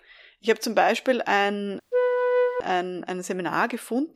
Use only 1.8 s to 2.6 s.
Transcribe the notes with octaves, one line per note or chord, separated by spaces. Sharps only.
B4